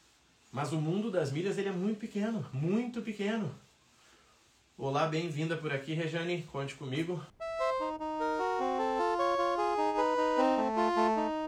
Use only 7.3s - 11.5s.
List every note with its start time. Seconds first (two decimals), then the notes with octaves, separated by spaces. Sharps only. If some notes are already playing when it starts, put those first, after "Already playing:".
7.41 E5
7.60 C5
7.80 D#4
8.00 D#4
8.20 A#4
8.39 F#4
8.59 C4
8.79 A4
8.99 F4
9.19 C#5
9.38 F4
9.58 G#4
9.78 D#4
9.98 B4
10.18 D#4
10.38 C4
10.57 A3
10.77 F4
10.96 A3
11.16 D#4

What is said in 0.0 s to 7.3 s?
Mas o mundo das milhas ele é muito pequeno, muito pequeno. Olá, bem-vinda por aqui, Regiane, conte comigo.